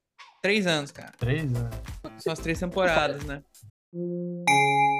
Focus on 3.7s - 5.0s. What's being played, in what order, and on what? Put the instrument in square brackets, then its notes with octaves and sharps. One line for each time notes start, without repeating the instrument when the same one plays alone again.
[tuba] F3
[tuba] C#3 [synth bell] G#5 C7 D7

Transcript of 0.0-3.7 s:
Três anos, cara. Três anos. São as três temporadas, né?